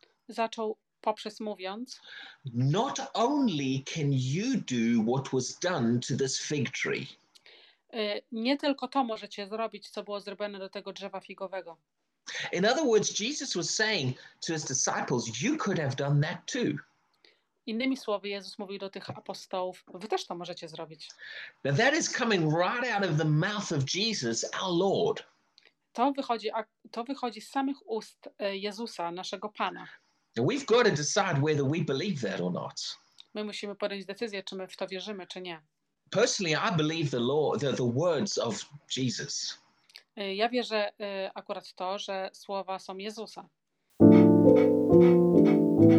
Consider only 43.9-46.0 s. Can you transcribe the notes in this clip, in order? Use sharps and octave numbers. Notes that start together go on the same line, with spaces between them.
A2 F3 A3 D4
B3 D4 A4 C5
F3 B3 F4
E3 A3 D4 G4
A2 E3 B3